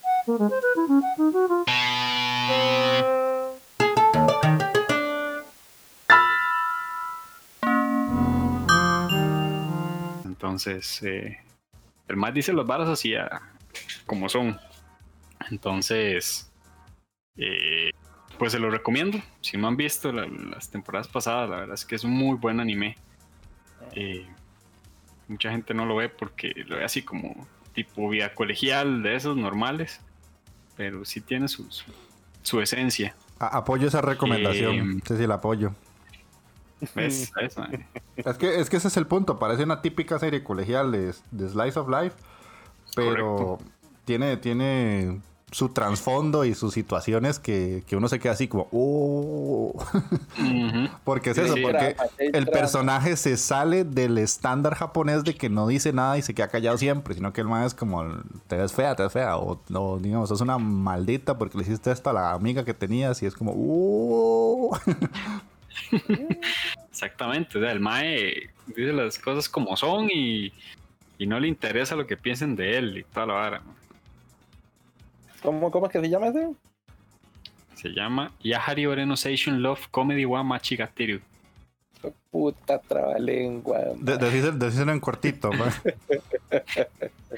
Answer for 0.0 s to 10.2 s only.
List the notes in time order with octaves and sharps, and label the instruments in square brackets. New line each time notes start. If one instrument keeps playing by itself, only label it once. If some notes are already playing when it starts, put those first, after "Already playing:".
[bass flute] F#5
A#3
G#3
C5
B4
E4
C#4
F#5
D#4
F#4
F4
[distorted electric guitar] B2
[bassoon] C4
[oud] G#4
A4
D#2
D5
D#3
G4
G#4
D4
[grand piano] B5 E6 F6 A6
[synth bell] A#3 C#4
[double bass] F1 B3
[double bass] F3 [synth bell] D6 D#6 G6
[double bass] D#3 G3 [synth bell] F7
[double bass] F3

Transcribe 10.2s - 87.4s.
Entonces, eh, el más dice las varas así a- como son. Entonces, eh, pues se lo recomiendo. Si no han visto la- las temporadas pasadas, la verdad es que es un muy buen anime. Eh, mucha gente no lo ve porque lo ve así como tipo vía colegial de esos normales. Pero sí tiene su, su- su esencia. A- apoyo esa recomendación. Eh, sí, sí, la apoyo. ¿Ves? ¿Ves, mae? Es que, es que ese es el punto. Parece una típica serie colegial de, de Slice of Life. Pero tiene, tiene su trasfondo y sus situaciones que, que uno se queda así como, oh. Porque es Sí, eso, sí, porque trama, el trama. personaje se sale del estándar japonés de que no dice nada y se queda callado siempre, sino que el man es como, te ves fea, te ves fea, o, o, digamos, sos una maldita porque le hiciste esto a la amiga que tenías y es como, uh. Exactamente, o sea, el Mae dice las cosas como son y, y no le interesa lo que piensen de él y toda la vara. ¿Cómo, ¿Cómo es que se llama ese? Se llama Yahari Orenosation Love Comedy wa Machigatiru. Puta trabalengua. De- decíselo, decíselo en cortito.